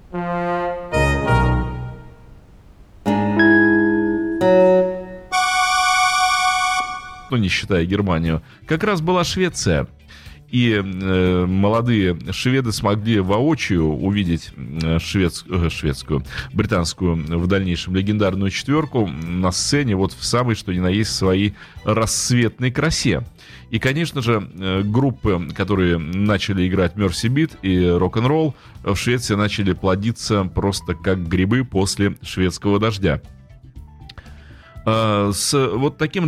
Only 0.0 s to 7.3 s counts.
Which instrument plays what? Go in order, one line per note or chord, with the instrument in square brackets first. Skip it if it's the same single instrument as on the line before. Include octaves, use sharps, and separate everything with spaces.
[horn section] F3
[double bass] C#2 [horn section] A#4 D#5
[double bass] B1 B2 [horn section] G2 D#3 A#4
[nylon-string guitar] G#2 G#3 D4
[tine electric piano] E4 G#6
[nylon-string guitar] F#3
[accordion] F#5 C#6 D6